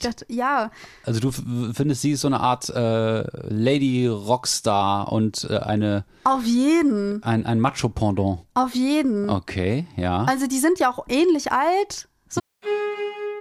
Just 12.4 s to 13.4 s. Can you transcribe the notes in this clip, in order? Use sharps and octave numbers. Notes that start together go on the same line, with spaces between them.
G#4
G#4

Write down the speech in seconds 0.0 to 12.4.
ich dachte, ja. Also du findest sie so eine Art äh, Lady Rockstar und äh, eine Auf jeden. Ein, ein Macho-Pendant. Auf jeden. Okay, ja. Also die sind ja auch ähnlich alt. So.